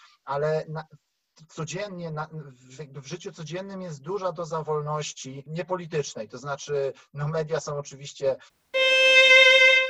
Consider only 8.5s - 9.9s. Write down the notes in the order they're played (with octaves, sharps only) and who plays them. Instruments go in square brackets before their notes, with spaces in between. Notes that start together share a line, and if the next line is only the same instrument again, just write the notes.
[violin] C5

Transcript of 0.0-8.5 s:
Ale na, codziennie, w życiu codziennym jest duża doza wolności niepolitycznej, to znaczy no media są oczywiście